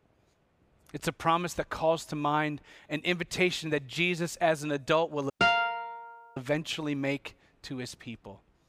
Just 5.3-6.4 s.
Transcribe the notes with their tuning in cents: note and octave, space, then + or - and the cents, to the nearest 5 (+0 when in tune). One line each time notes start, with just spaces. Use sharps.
A#4 +0 F5 -5